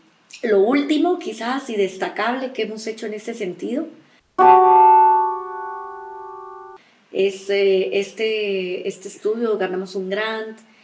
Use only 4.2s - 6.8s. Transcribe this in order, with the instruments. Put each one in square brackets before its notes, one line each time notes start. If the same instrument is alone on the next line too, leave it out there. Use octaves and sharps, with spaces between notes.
[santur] F#4 G4 A5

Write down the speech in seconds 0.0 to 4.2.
lo último, quizás y destacable que hemos hecho en este sentido,